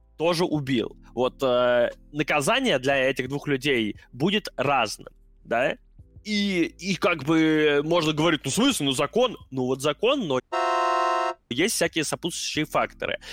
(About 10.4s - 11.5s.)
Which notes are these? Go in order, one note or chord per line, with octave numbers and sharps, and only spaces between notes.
F4 F#4 C5 E5 A#5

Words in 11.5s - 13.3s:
есть всякие сопутствующие факторы.